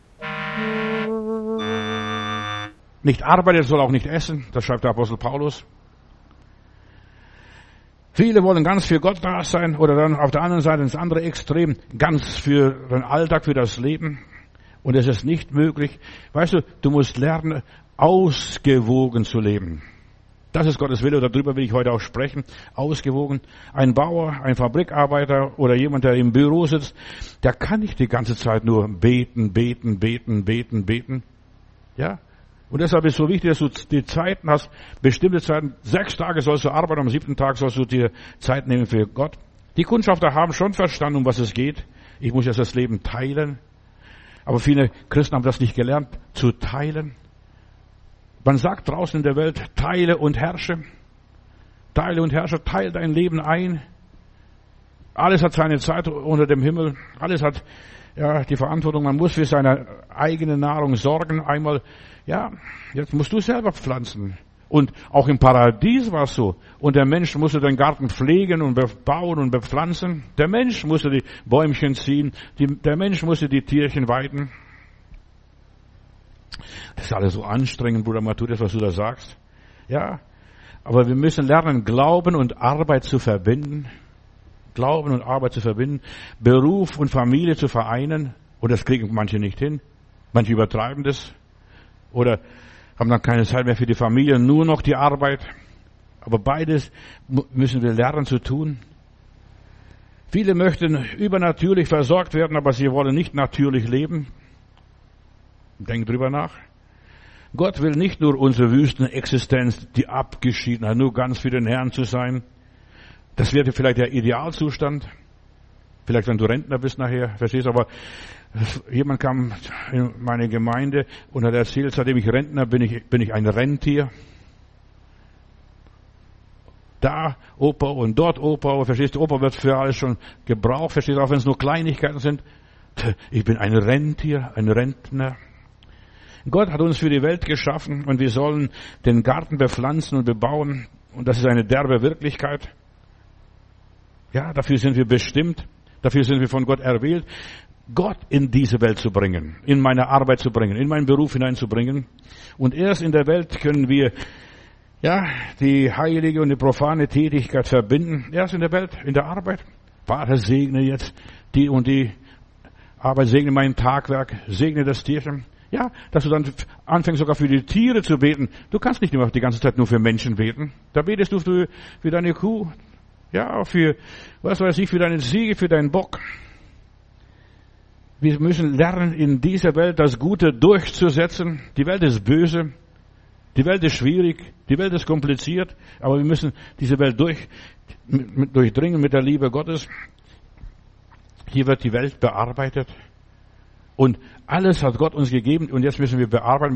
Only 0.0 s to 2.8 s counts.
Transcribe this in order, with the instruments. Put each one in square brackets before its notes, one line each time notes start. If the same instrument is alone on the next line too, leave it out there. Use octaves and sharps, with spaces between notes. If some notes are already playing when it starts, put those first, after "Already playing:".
[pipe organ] D#3 G3 G#3
[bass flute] A3
[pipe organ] G#2 D6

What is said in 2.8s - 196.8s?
nicht arbeitet, soll auch nicht essen. Das schreibt der Apostel Paulus. Viele wollen ganz für Gott da sein oder dann auf der anderen Seite ins andere Extrem, ganz für den Alltag, für das Leben. Und es ist nicht möglich. Weißt du, du musst lernen, ausgewogen zu leben. Das ist Gottes Wille, darüber will ich heute auch sprechen. Ausgewogen. Ein Bauer, ein Fabrikarbeiter oder jemand, der im Büro sitzt, der kann nicht die ganze Zeit nur beten, beten, beten, beten, beten. Ja? Und deshalb ist es so wichtig, dass du die Zeiten hast, bestimmte Zeiten. Sechs Tage sollst du arbeiten, am siebten Tag sollst du dir Zeit nehmen für Gott. Die Kundschafter haben schon verstanden, um was es geht. Ich muss jetzt das Leben teilen. Aber viele Christen haben das nicht gelernt, zu teilen. Man sagt draußen in der Welt, teile und herrsche. Teile und herrsche, teile dein Leben ein. Alles hat seine Zeit unter dem Himmel. Alles hat ja, die Verantwortung. Man muss für seine eigene Nahrung sorgen. Einmal, ja, jetzt musst du selber pflanzen. Und auch im Paradies war es so. Und der Mensch musste den Garten pflegen und bauen und bepflanzen. Der Mensch musste die Bäumchen ziehen. Die, der Mensch musste die Tierchen weiden. Das ist alles so anstrengend, Bruder Matthäus, was du da sagst. Ja. Aber wir müssen lernen, Glauben und Arbeit zu verbinden. Glauben und Arbeit zu verbinden. Beruf und Familie zu vereinen. Und das kriegen manche nicht hin. Manche übertreiben das. Oder haben dann keine Zeit mehr für die Familie, nur noch die Arbeit. Aber beides müssen wir lernen zu tun. Viele möchten übernatürlich versorgt werden, aber sie wollen nicht natürlich leben. Denk drüber nach. Gott will nicht nur unsere Wüstenexistenz, die Abgeschiedenheit, nur ganz für den Herrn zu sein. Das wäre vielleicht der Idealzustand. Vielleicht, wenn du Rentner bist nachher, verstehst du, aber Jemand kam in meine Gemeinde und hat erzählt, seitdem ich Rentner bin, ich, bin ich ein Rentier. Da Opa und dort Opa, verstehst du, Opa wird für alles schon gebraucht, verstehst du, auch wenn es nur Kleinigkeiten sind. Ich bin ein Rentier, ein Rentner. Gott hat uns für die Welt geschaffen und wir sollen den Garten bepflanzen und bebauen. Und das ist eine derbe Wirklichkeit. Ja, dafür sind wir bestimmt. Dafür sind wir von Gott erwählt. Gott in diese Welt zu bringen, in meine Arbeit zu bringen, in meinen Beruf hineinzubringen. Und erst in der Welt können wir ja, die heilige und die profane Tätigkeit verbinden. Erst in der Welt, in der Arbeit. Vater, segne jetzt die und die Arbeit, segne mein Tagwerk, segne das Tierchen. Ja, dass du dann anfängst sogar für die Tiere zu beten. Du kannst nicht immer die ganze Zeit nur für Menschen beten. Da betest du für, für deine Kuh, ja, für, was weiß ich, für deine Siege, für deinen Bock. Wir müssen lernen, in dieser Welt das Gute durchzusetzen. Die Welt ist böse. Die Welt ist schwierig. Die Welt ist kompliziert. Aber wir müssen diese Welt durch, mit, durchdringen mit der Liebe Gottes. Hier wird die Welt bearbeitet. Und alles hat Gott uns gegeben und jetzt müssen wir bearbeiten.